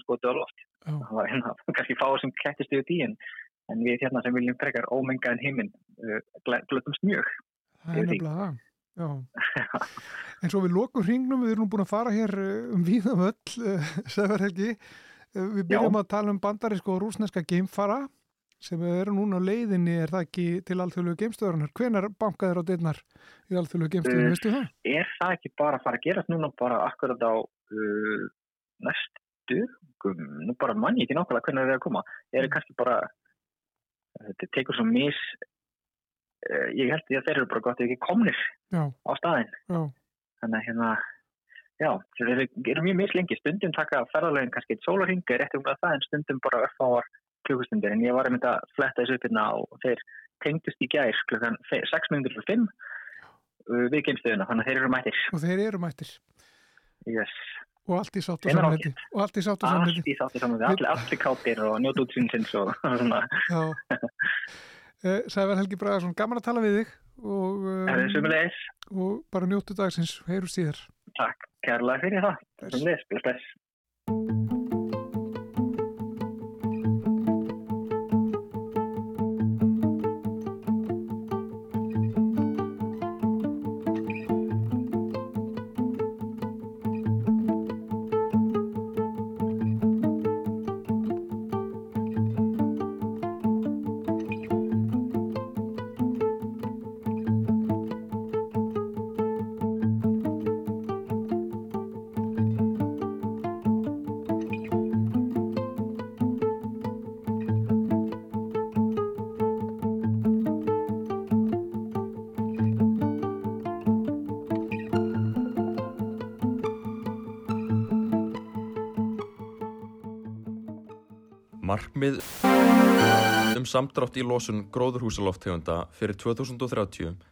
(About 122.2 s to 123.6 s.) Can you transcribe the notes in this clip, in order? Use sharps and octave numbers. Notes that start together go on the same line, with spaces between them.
G3 A#3 C4
A2 G5 F#6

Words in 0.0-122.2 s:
skotu á loft. Oh. það var hérna kannski fáið sem kættist yfir tíin en við hérna sem viljum frekar ómengaðin heiminn uh, glötumst mjög Það er nefnilega en svo við lokum hringnum við erum búin að fara hér eh, um víðum öll Sæfarhelgi Við byrjum Já. að tala um bandarísko og rúsneska geimfara sem eru núna á leiðinni, er það ekki til alþjóðlegu geimstöðurinnar? Hvenar bankaður á deinnar í alþjóðlegu geimstöðurinnar, uh, veistu það? Er það ekki bara að fara að gera núna bara akkurat á uh, næstu, nú bara manni ekki nákvæmlega hvernig það er að koma. Er það kannski bara, þetta tekur svo mis, uh, ég held því að þeir eru bara gott ekki komnir Já. á staðin. Já. Þannig að hérna Já, það eru er mjög mislengi. Stundum taka ferðarleginn kannski eitt sólarhinga rétt um það en stundum bara örfáar klukkustundir. En ég var að mynda að fletta þessu upp hérna og þeir tengdust í gæðir klukkan 6 minnir fyrir 5 uh, við geimstöðuna, þannig að þeir eru mættir. Og þeir eru mættir. Yes. Og allt í sátt og samniti. Og allt í sátt og samniti. Allt í sátt og samniti. Allir, allir káttir og njótt útsýnsins og svona. Já. Eh, Sævar Helgi Bragarsson, gaman að tala við þig og, um, og bara njóttu dagsins, heyrú síðar. Takk. Kærlega fyrir það. Bless, bless. Markmið